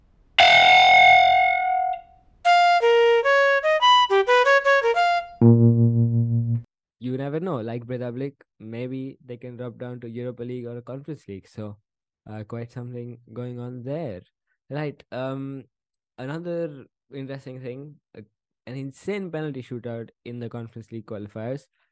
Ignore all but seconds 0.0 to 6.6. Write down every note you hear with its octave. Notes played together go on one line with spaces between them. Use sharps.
F5 F#5
F5
A#4
C#5
D#5
B5
G4
B4
C#5
C#5
A#4
F5
A#2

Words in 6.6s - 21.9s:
you never know. Like Breidablik, maybe they can drop down to Europa League or a Conference League. So, uh, quite something going on there. Right. Um, another interesting thing, uh, an insane penalty shootout in the Conference League qualifiers,